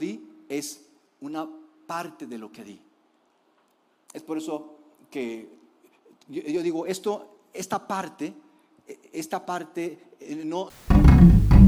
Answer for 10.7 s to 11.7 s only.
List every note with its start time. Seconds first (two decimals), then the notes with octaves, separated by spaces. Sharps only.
10.90 C4 D4
11.04 C#2 B3
11.18 F3 E4
11.29 G#1
11.51 B1 G2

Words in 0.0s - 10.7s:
di, es una parte de lo que di. Es por eso que yo, digo, esto, esta parte, esta parte, eh, no,